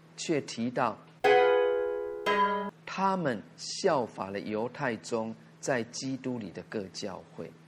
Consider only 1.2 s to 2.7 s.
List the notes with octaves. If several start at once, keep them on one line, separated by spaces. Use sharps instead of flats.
F4 G#4 B4 F#5
G3 G#3 D#5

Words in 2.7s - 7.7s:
他们效法了犹太中在基督里的各教会。